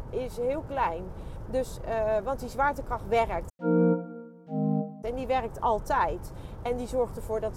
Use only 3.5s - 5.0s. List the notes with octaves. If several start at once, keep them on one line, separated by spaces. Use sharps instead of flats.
F3 A#3 D#4 A#4
D#3 G#3 C4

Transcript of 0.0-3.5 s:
is heel klein. Dus, want die zwaartekracht werkt